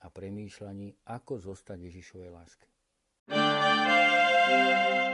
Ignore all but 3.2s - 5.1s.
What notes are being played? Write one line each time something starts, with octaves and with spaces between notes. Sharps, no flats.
D3 A3 D4 D5 G5
D5 G5
C5 F5
G3 C4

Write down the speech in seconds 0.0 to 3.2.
a premýšľaní, ako zostať Ježišovej láske.